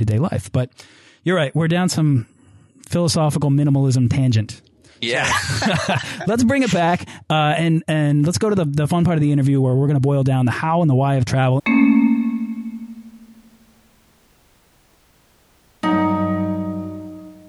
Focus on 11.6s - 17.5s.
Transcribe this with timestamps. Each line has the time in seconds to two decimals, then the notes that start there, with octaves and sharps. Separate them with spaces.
11.66 A3 A#3 C#4
15.83 G2 F#3 D#4